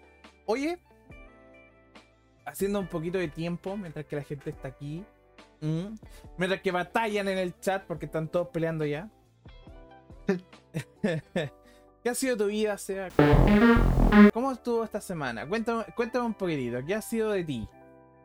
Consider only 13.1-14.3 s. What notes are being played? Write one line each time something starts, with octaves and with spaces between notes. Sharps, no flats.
D3
F1
G#3
A#3
F1
E1
G#3